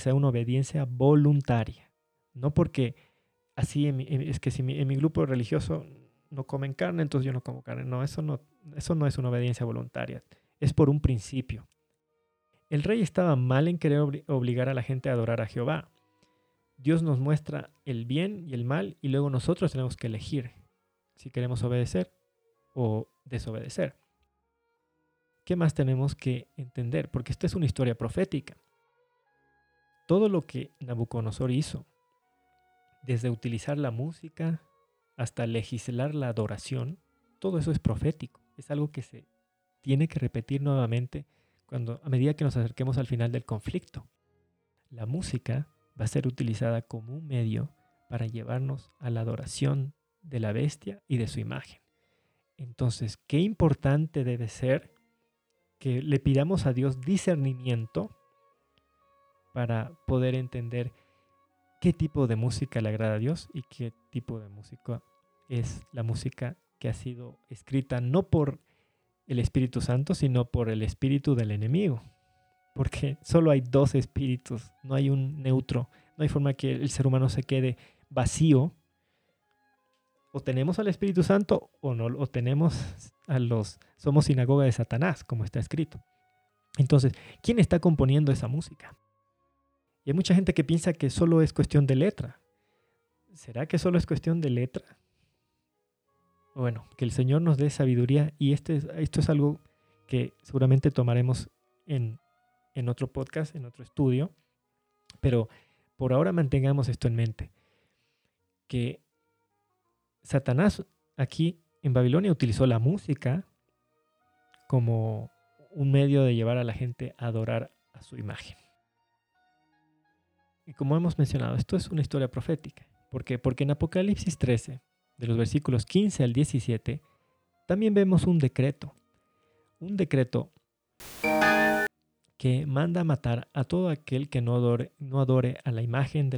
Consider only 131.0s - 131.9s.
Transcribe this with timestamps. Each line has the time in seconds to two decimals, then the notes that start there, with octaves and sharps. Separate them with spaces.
131.24 D#3 A3 D7
131.41 G#4 F#6 A6